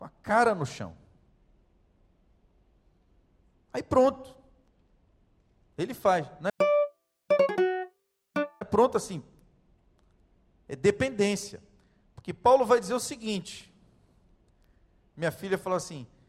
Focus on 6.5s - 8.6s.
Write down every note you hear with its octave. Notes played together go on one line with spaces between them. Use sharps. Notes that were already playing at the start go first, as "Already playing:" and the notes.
D5
D5
C#5
G#4
F#4
D4